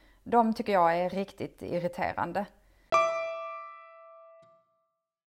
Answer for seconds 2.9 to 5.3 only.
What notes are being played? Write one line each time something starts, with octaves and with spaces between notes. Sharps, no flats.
E5 D6